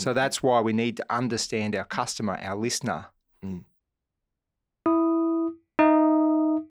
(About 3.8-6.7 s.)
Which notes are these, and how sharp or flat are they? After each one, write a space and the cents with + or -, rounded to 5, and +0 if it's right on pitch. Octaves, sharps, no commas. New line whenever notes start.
E4 +0 D#6 -5
D#4 +0 E5 +0 D#6 -15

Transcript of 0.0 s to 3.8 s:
So that's why we need to understand our customer, our listener. Mm.